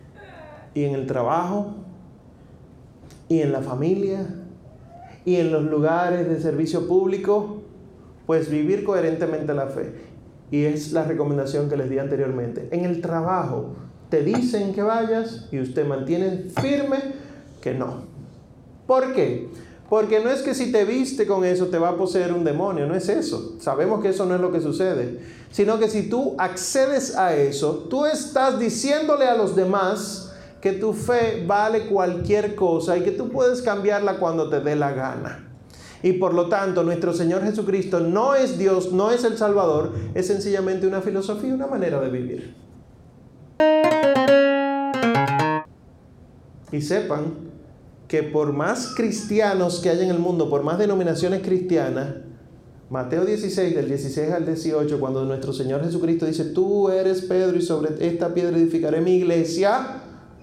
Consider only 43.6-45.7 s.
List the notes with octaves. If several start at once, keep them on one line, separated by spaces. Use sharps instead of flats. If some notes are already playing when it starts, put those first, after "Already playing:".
Already playing: D#4
F4
D#4
C#4
C4
C#4
C4
A#3
C#3
C#3
D#3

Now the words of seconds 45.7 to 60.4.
Y sepan que por más cristianos que haya en el mundo, por más denominaciones cristianas, Mateo 16, del 16 al 18, cuando nuestro Señor Jesucristo dice, tú eres Pedro y sobre esta piedra edificaré mi iglesia,